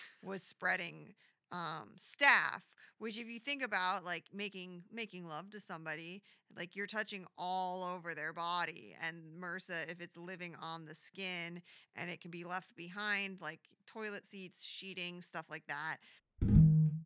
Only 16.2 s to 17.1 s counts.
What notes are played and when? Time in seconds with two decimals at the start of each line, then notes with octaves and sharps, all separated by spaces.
16.42 G2
16.48 G#2
16.55 D#3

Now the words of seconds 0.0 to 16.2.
was spreading um, staph. Which, if you think about like making making love to somebody, like you're touching all over their body, and MRSA, if it's living on the skin and it can be left behind, like toilet seats, sheeting, stuff like that.